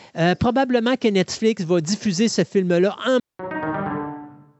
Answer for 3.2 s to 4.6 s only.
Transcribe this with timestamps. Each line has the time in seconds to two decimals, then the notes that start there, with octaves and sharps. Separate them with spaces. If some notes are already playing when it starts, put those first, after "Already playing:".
3.39 F#3
3.51 D#4
3.63 D#3
3.74 G3
3.86 D3